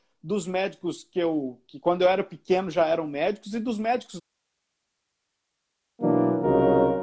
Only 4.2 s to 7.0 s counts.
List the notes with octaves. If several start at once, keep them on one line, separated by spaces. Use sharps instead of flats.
B2 E3 F#3 A#3 D4
C2 C#3 F#3 D#4 F4 A#4